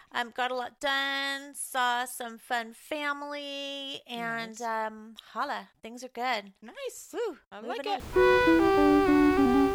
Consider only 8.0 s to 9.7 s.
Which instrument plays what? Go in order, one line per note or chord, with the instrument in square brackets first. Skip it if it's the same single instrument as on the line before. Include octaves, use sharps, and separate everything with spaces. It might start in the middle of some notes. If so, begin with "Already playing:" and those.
[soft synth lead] F#4 [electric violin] B4
[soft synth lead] E4
[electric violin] G4
[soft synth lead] D4
[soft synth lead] D4 [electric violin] F#4
[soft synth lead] C#4 [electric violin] G4
[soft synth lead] B3
C#4